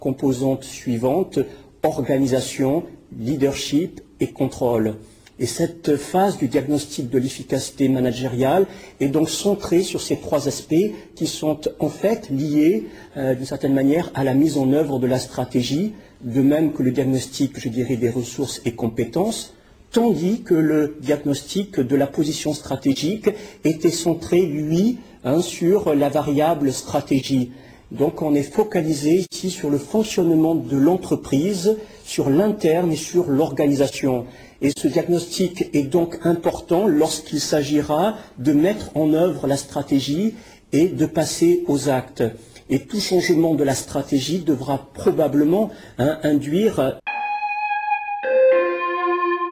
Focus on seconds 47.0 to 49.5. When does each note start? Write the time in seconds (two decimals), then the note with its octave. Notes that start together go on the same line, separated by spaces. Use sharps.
47.08 G#5
48.24 C5
48.53 F4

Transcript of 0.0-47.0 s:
composantes suivantes, organisation, leadership et contrôle. Et cette phase du diagnostic de l'efficacité managériale est donc centrée sur ces trois aspects qui sont en fait liés euh, d'une certaine manière à la mise en œuvre de la stratégie, de même que le diagnostic, je dirais, des ressources et compétences, tandis que le diagnostic de la position stratégique était centré, lui, hein, sur la variable stratégie. Donc on est focalisé ici sur le fonctionnement de l'entreprise, sur l'interne et sur l'organisation. Et ce diagnostic est donc important lorsqu'il s'agira de mettre en œuvre la stratégie et de passer aux actes. Et tout changement de la stratégie devra probablement hein, induire